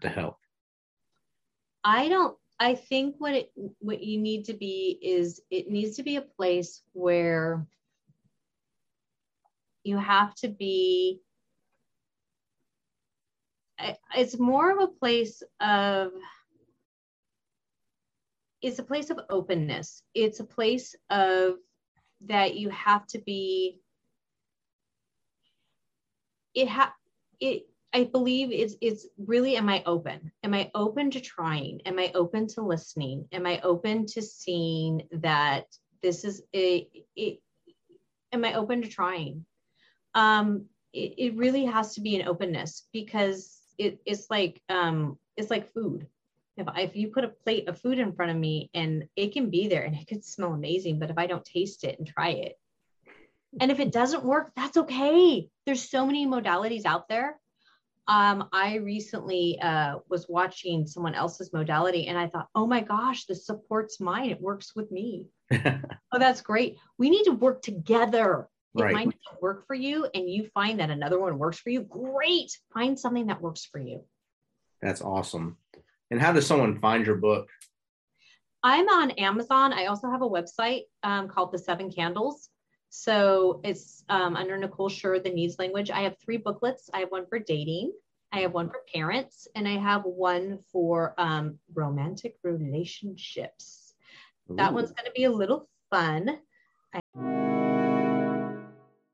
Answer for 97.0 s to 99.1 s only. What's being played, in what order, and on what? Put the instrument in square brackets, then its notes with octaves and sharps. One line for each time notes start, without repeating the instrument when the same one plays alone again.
[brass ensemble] C3 D#3 G#3 E4 F#4